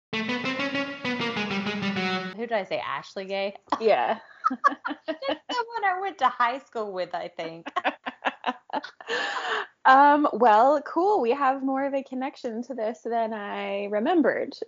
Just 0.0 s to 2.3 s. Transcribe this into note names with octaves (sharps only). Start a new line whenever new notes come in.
A3
B3
C4
C#4
C#4
B3
A#3
G#3
G3
G#3
G3
F#3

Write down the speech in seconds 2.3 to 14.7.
Who did I say? Ashley Gay. Yeah, that's the one I went to high school with, I think. um, well, cool. We have more of a connection to this than I remembered.